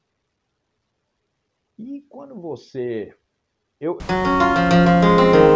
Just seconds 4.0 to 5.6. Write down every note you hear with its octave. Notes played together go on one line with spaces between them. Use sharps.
F#3
C#4
F4
F3
F3
F3
G#3
C4
D#3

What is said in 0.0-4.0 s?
E quando você. Eu,